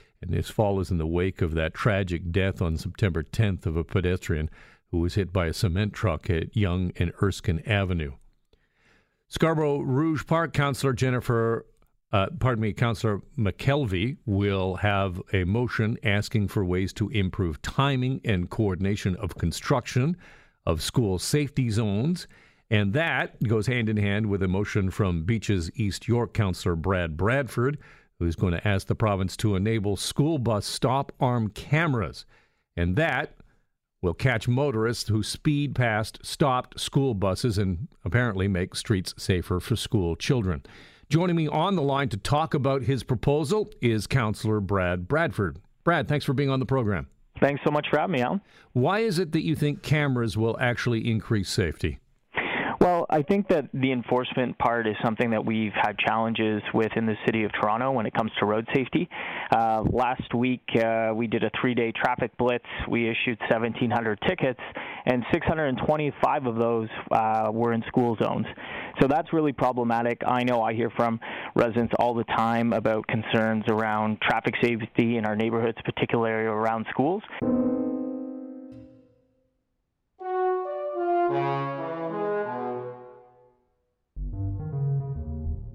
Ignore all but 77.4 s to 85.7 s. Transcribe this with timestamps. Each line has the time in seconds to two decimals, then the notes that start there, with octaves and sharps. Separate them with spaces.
77.42 B3 C4 D#4 A4
80.21 F#4
80.64 D5
80.94 F4
81.29 C#3
81.78 E3
82.09 G#3
82.44 B2
84.16 G1
84.33 G2
84.59 D#3
84.72 C#3
85.00 C#3
85.16 D#2
85.45 D1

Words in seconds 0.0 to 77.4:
And this follows in the wake of that tragic death on September 10th of a pedestrian who was hit by a cement truck at Yonge and Erskine Avenue. Scarborough Rouge Park Councillor Jennifer, uh, pardon me, Councillor McKelvie will have a motion asking for ways to improve timing and coordination of construction of school safety zones. And that goes hand in hand with a motion from Beaches East York Councillor Brad Bradford, who's going to ask the province to enable school bus stop arm cameras. And that will catch motorists who speed past stopped school buses and apparently make streets safer for school children. Joining me on the line to talk about his proposal is Councillor Brad Bradford. Brad, thanks for being on the program. Thanks so much for having me, Alan. Why is it that you think cameras will actually increase safety? Well, I think that the enforcement part is something that we've had challenges with in the city of Toronto when it comes to road safety. Uh, last week, uh, we did a three day traffic blitz. We issued 1,700 tickets, and 625 of those uh, were in school zones. So that's really problematic. I know I hear from residents all the time about concerns around traffic safety in our neighborhoods, particularly around schools.